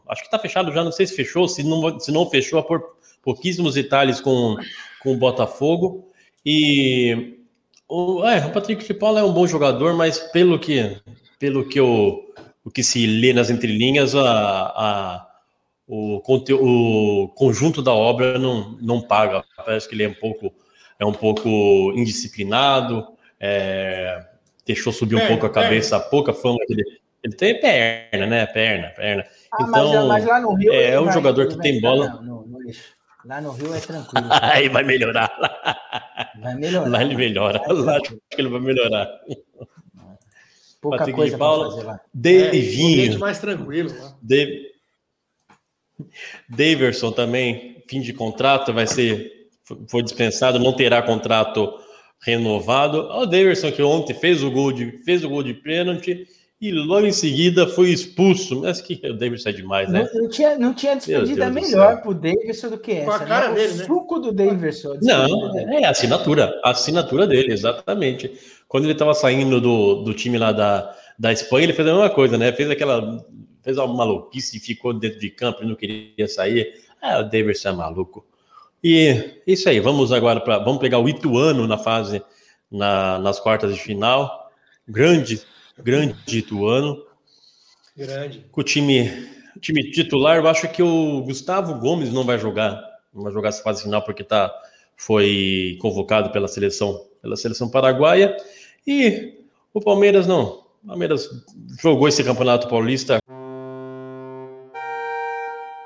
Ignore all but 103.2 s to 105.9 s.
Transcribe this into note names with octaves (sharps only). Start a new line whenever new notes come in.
C3
A#4 G5